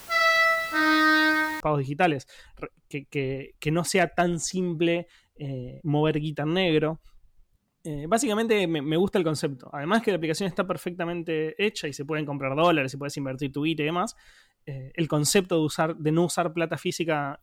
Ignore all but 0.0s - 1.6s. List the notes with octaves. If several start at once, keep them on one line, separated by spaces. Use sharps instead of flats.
E5
D#4